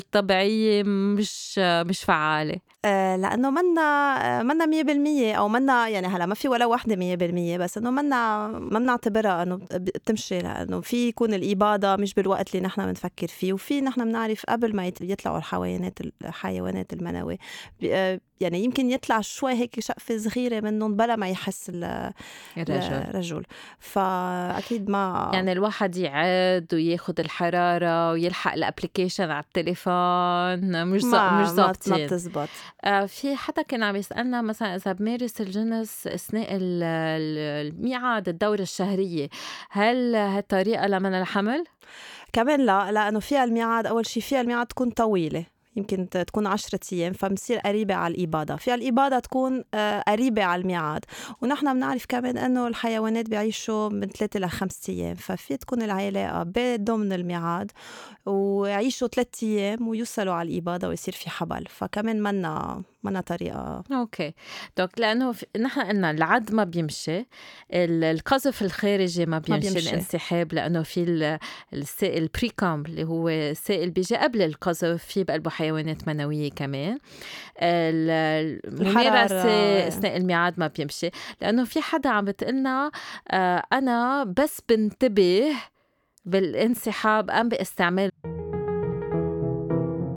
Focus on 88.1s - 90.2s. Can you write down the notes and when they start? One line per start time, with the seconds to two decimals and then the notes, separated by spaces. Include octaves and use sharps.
88.24 E2 E3 A#4
88.39 G#4
88.53 F2 C#3 F3 G#4
88.68 G#4
88.82 C2 C3 E3 A#4
88.92 G#4
89.02 A#4
89.11 E2 E3 G#4
89.41 C2 C3 E3
89.70 F2 C3 E3 A#4
90.00 C#3 F3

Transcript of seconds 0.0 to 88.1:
الطبيعية مش مش فعالة؟ آه لأنه منا منا 100% أو منا يعني هلا ما في ولا وحدة 100% بس إنه منا ما بنعتبرها إنه بتمشي لأنه في يكون الاباضه مش بالوقت اللي نحن بنفكر فيه وفي نحن بنعرف قبل ما يطلعوا الحيوانات الحيوانات المنوي آه، يعني يمكن يطلع شوي هيك شقفة صغيرة منهم بلا ما يحس الرجل. الرجل. فأكيد ما يعني الواحد يعد وياخد الحرارة ويلحق الابلكيشن على التليفون مش ما مش ظابطين ما بتزبط. آه في حدا كان عم يسألنا مثلا إذا بمارس الجنس أثناء الميعاد الدورة الشهرية هل هالطريقة لمن الحمل؟ كمان لا لأنه فيها الميعاد أول شيء فيها الميعاد تكون طويلة. يمكن تكون عشرة أيام فبنصير قريبة على الإباضة في الإباضة تكون آه، قريبة على الميعاد. ونحن بنعرف كمان أنه الحيوانات بيعيشوا من ثلاثة لخمسة أيام ففي تكون العلاقة ضمن الميعاد ويعيشوا ثلاثة أيام ويوصلوا على الإباضة ويصير في حبل. فكمان منا منا طريقة. okay. donc لأنه نحن قلنا العد ما بيمشي القذف الخارجي ما بيمشي, ما بيمشي. الانسحاب لأنه في السائل البريكام اللي هو سائل بيجي قبل القذف في بقلبه حيوانات منوية كمان. الممارسة أثناء الميعاد ما بيمشي. لأنه في حدا عم بتقلنا آه، أنا بس بنتبه بالانسحاب أم باستعمال